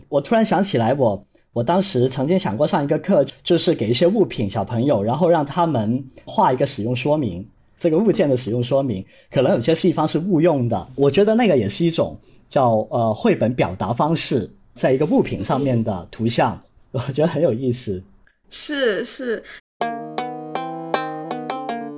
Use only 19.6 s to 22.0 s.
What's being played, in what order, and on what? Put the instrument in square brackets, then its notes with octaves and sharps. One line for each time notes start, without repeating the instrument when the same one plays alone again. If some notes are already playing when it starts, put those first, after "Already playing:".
[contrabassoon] D#3 [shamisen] A#3
[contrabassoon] D3
D#3
[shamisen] B3
[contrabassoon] E3 [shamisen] C4
[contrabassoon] D#3 [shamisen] C4
[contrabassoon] E3
[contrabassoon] D#3 [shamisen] B3
[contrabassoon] C#3 [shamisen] C4
[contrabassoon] D3
[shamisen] A#3
[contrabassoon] D3